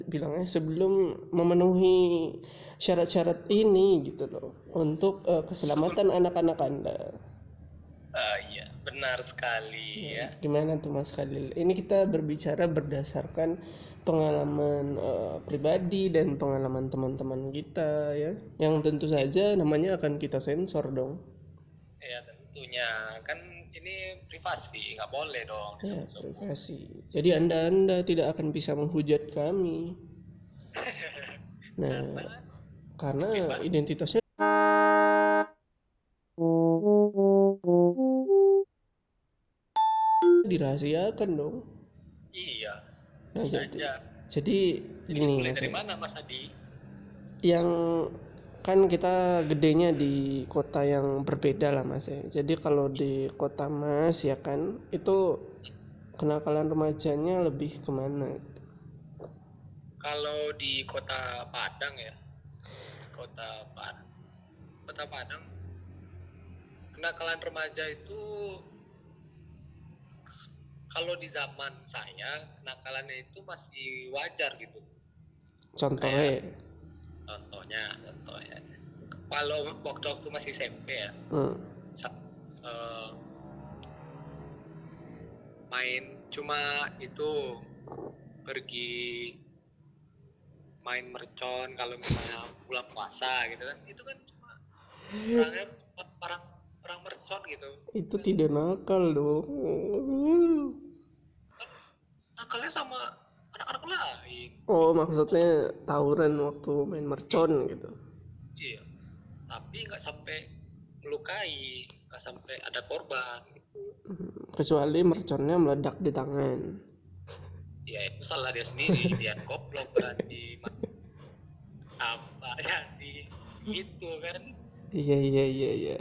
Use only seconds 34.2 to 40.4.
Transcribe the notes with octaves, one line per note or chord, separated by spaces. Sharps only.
G#3 D#4
E3
G#3
G3
F3
C4
G4
A5
F4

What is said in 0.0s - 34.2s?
bilangnya sebelum memenuhi syarat-syarat ini gitu loh untuk uh, keselamatan anak-anak Anda. Uh, iya, benar sekali ya. Gimana tuh Mas Khalil? Ini kita berbicara berdasarkan pengalaman uh, pribadi dan pengalaman teman-teman kita ya, yang tentu saja namanya akan kita sensor dong. Ya tentunya kan ini privasi, nggak boleh dong. Ya privasi. Jadi anda anda tidak akan bisa menghujat kami. Nah, karena identitasnya